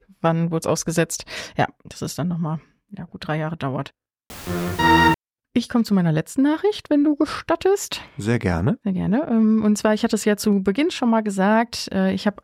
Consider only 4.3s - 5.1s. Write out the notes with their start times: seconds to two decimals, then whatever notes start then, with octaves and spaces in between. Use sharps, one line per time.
4.47 F2
4.79 E2 A#4 A#5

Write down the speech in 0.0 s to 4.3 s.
Wann wurde es ausgesetzt? Ja, das ist dann nochmal, ja, gut drei Jahre dauert.